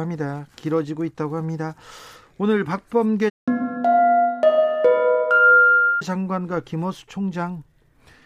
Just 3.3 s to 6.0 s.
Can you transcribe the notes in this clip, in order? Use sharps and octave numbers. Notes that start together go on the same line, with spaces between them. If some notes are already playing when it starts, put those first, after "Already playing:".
B3
F5
D#5
B4
F6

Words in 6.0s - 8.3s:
장관과 김호수 총장